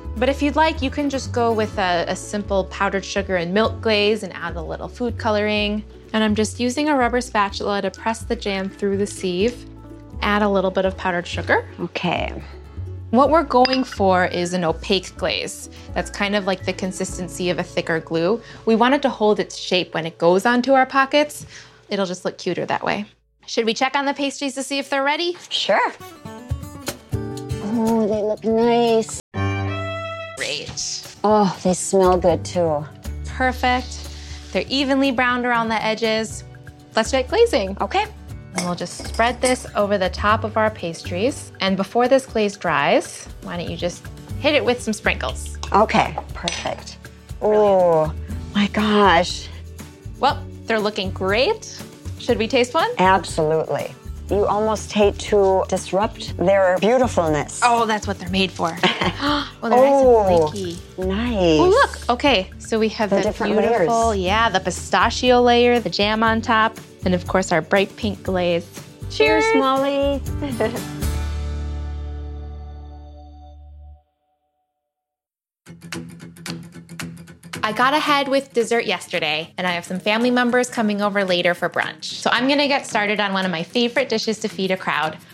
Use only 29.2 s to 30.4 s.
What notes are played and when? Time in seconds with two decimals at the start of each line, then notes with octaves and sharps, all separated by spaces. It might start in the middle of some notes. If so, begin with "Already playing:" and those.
29.34 G2 G5
29.68 E5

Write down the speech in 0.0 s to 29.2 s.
But if you'd like, you can just go with a, a simple powdered sugar and milk glaze and add a little food coloring. And I'm just using a rubber spatula to press the jam through the sieve. Add a little bit of powdered sugar. Okay. What we're going for is an opaque glaze. That's kind of like the consistency of a thicker glue. We want it to hold its shape when it goes onto our pockets. It'll just look cuter that way. Should we check on the pastries to see if they're ready? Sure. Oh, they look nice.